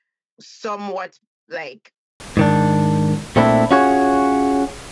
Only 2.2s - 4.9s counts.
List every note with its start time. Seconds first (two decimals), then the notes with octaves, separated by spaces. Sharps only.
2.37 G#2 D#3 D4
3.36 A#2 A3 C4 D4 E4
3.71 C#4 F4 F#4 G#4 C#5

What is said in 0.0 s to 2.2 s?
somewhat like